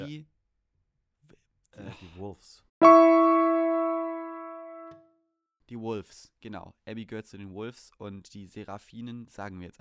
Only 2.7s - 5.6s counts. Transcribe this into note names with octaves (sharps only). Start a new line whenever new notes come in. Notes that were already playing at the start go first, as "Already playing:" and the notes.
E4 E5 C#6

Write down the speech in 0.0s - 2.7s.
Ja. Äh, die Wolves.